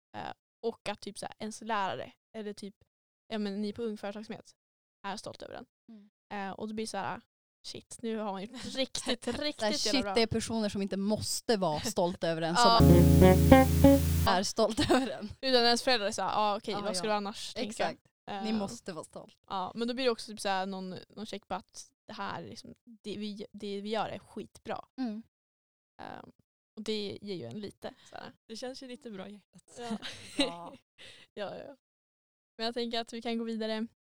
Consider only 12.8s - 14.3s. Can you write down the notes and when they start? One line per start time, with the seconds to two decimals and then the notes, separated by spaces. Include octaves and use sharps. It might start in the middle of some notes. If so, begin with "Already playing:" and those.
Already playing: E2 C#3
12.89 F3
13.21 F#3
13.52 C4
13.84 C#4